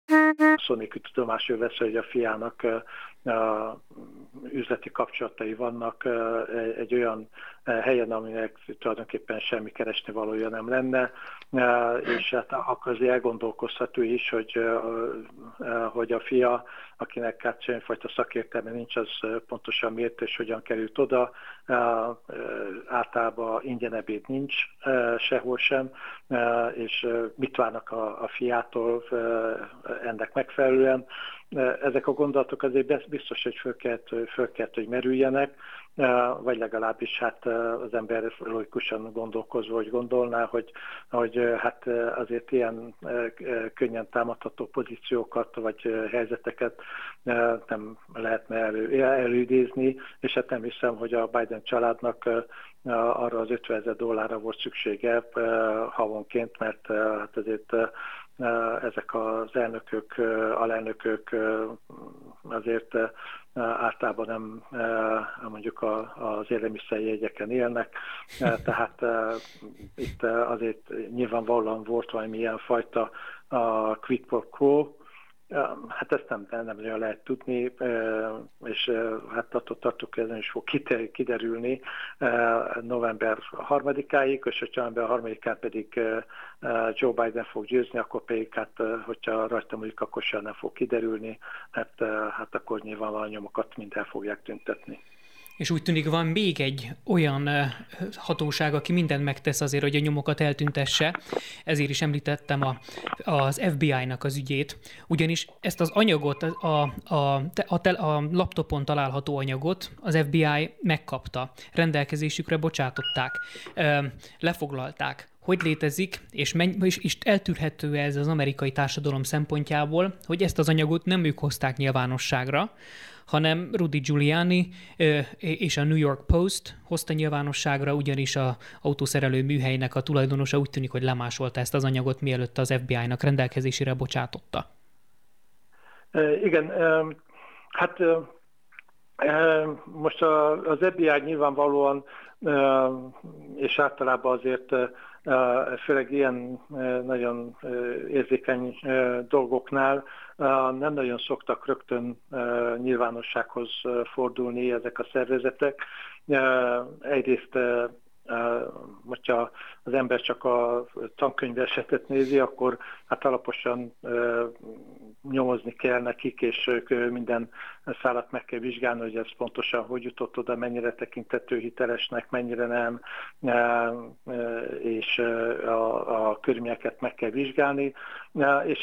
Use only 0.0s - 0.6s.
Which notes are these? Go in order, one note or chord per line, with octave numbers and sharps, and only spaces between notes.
D#4
D#4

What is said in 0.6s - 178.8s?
Sonic tudomásról vesz, hogy a fiának üzleti kapcsolatai vannak egy olyan helyen, aminek tulajdonképpen semmi keresni valója nem lenne, és hát akkor azért elgondolkozható is, hogy, hogy a fia, akinek hát semmifajta szakértelme nincs, az pontosan miért és hogyan került oda, általában ingyen ebéd nincs sehol sem, és mit várnak a, fiától ennek megfelelően. Ezek a gondolatok azért biztos, hogy föl kellett, hogy merüljenek, vagy legalábbis hát az ember logikusan gondolkozva, hogy gondolná, hogy, hogy hát azért ilyen könnyen támadható pozíciókat vagy helyzeteket nem lehetne elő, előidézni, és hát nem hiszem, hogy a Biden családnak arra az 50 ezer dollárra volt szüksége havonként, mert hát azért ezek az elnökök, alelnökök azért általában nem mondjuk az élelmiszerjegyeken élnek, tehát itt azért nyilvánvalóan volt valamilyen fajta a quid pro quo, Hát ezt nem, nem nagyon lehet tudni, és hát attól tartok, ez is fog kiderülni november 3-áig, és hogyha november 3-án pedig Joe Biden fog győzni, akkor pedig hát, hogyha rajta múlik, akkor sem nem fog kiderülni, mert hát akkor nyilvánvalóan nyomokat mind el fogják tüntetni. És úgy tűnik, van még egy olyan hatóság, aki mindent megtesz azért, hogy a nyomokat eltüntesse. Ezért is említettem a, az FBI-nak az ügyét. Ugyanis ezt az anyagot, a, a, a, a laptopon található anyagot az FBI megkapta. Rendelkezésükre bocsátották. Lefoglalták hogy létezik, és, menny- és, és eltűrhető ez az amerikai társadalom szempontjából, hogy ezt az anyagot nem ők hozták nyilvánosságra, hanem Rudy Giuliani és a New York Post hozta nyilvánosságra, ugyanis a autószerelő műhelynek a tulajdonosa úgy tűnik, hogy lemásolta ezt az anyagot, mielőtt az FBI-nak rendelkezésére bocsátotta. Igen, hát most az FBI nyilvánvalóan, és általában azért főleg ilyen nagyon érzékeny dolgoknál nem nagyon szoktak rögtön nyilvánossághoz fordulni ezek a szervezetek. Egyrészt hogyha az ember csak a tankönyvesetet nézi, akkor hát alaposan nyomozni kell nekik, és minden szállat meg kell vizsgálni, hogy ez pontosan hogy jutott oda, mennyire tekintető hitelesnek, mennyire nem, és a, a körülményeket meg kell vizsgálni. És